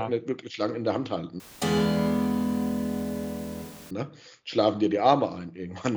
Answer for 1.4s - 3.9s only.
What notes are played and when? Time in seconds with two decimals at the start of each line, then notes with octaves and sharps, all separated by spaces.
1.62 E2 D3 G#3 B3 D5 F5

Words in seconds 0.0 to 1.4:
Bett nicht wirklich lang in der Hand halten.